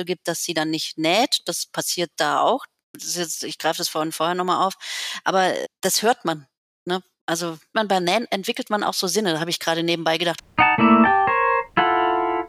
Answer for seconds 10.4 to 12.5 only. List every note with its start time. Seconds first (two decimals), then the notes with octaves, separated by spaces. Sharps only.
10.59 D#4 F#5 A5
10.78 A3 A#3 E4 D5 E5
11.04 G4 G5 A5
11.27 A#4 C5 C#5
11.77 E4 F4 A4 F#5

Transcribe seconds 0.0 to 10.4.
gibt, dass sie dann nicht näht. Das passiert da auch. Jetzt, ich greife das vorhin vorher nochmal auf. Aber das hört man. Ne? Also man bei Nähen entwickelt man auch so Sinne, da habe ich gerade nebenbei gedacht,